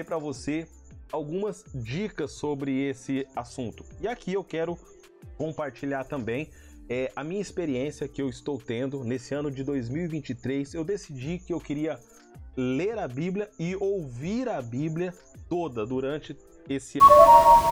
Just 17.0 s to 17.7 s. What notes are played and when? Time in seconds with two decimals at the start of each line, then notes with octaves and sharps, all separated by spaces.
17.01 C#6
17.09 D5
17.18 E5
17.27 A#5